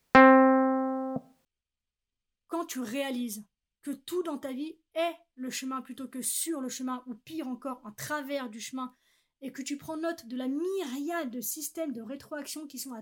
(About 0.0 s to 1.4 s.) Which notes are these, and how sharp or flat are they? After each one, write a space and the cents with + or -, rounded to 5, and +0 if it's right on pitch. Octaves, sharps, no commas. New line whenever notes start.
C4 +10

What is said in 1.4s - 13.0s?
quand tu réalises que tout dans ta vie est le chemin plutôt que sur le chemin, ou pire encore, en travers du chemin, et que tu prends note de la myriade de systèmes de rétroaction qui sont à